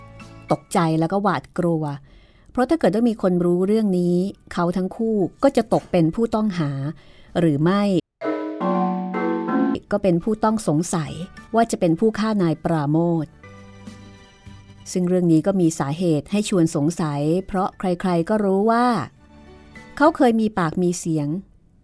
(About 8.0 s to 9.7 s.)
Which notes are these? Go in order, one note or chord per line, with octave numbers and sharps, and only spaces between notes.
D#4 G#4 A#4 C#5 D#5 E5
F#3 A#3 B3 F4 A5 C6
F#5
A#3 E4 F#4 G#4 B4 A5
E3 A3 A#3 C4 C#4 F4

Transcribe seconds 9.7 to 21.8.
ก็เป็นผู้ต้องสงสัยว่าจะเป็นผู้ฆ่านายปราโมทซึ่งเรื่องนี้ก็มีสาเหตุให้ชวนสงสัย เพราะใครๆก็รู้ว่าเขาเคยมีปากมีเสียง